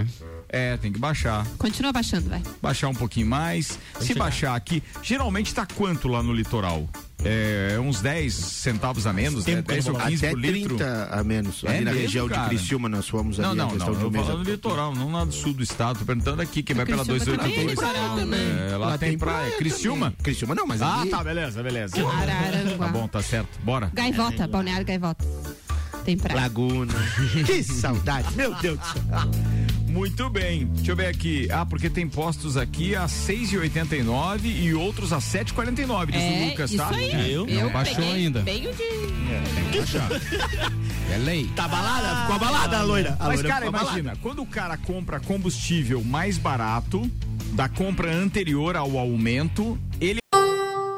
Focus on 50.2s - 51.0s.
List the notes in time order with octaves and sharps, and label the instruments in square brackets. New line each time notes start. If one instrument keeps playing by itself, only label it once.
[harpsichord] G4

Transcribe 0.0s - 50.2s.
né? É, tem que baixar. Continua baixando, vai. Baixar um pouquinho mais. Se baixar aqui, geralmente tá quanto lá no litoral? É, uns 10 centavos a menos, né? Tempo que eu 10 não ou vou lá. 15 Até por litro. 30 a menos. É ali na mesmo, região cara? de Criciúma nós fomos Não, ali não, a questão não. de Eu um tô mês falando do atrás. litoral, não lá do sul do estado. Tô perguntando aqui que vai pela Criciúma também é 282. litoral, né? É, lá, tem, praia. Criciúma? também. Criciúma não, mas Ah, ali- tá, beleza, beleza. Araranguá. Tá bom, tá certo. Bora. Gaivota, Balneário Gaivota. Tem praia. Laguna. que saudade, meu Deus do céu. Muito bem. Deixa eu ver aqui. Ah, porque tem postos aqui a 6,89 e outros a 7,49, diz o É, Lucas, isso tá? aí. Eu? Eu Não baixou peguei ainda. De... Tem que baixar. É lei. Tá balada? Ficou abalada a loira. A Mas, loira cara, imagina, quando o cara compra combustível mais barato da compra anterior ao aumento, ele